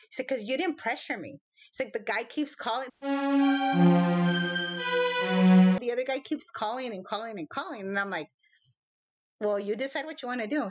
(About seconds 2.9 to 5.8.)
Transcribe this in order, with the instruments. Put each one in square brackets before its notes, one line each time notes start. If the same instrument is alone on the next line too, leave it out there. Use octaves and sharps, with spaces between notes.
[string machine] C#4
G5
F3
G6
B4
F#3